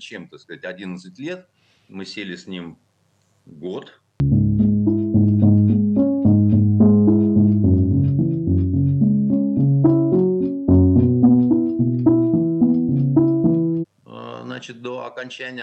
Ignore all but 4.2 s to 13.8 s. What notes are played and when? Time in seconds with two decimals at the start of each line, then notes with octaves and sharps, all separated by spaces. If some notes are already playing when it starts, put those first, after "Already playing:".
Already playing: C#2
4.31 G#2
4.59 G#3
4.86 E4
5.14 G#2
5.42 G#2
5.69 G#3
5.96 C#4
6.25 G#2
6.52 G#2
6.80 G#3
7.07 E4
7.36 G#2
7.64 F#2
7.91 C#3
8.18 E3
8.47 F#2
8.73 C#3
9.01 G#3
9.30 C#4
9.57 C#3
9.84 E4
10.12 F#3
10.40 C#4
10.68 F#2
10.95 B2
11.23 B3
11.50 E4
11.79 B2
12.06 E4
12.33 E3
12.61 B3
12.88 C#3
13.16 E4
13.44 E3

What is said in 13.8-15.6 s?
значит, до окончания,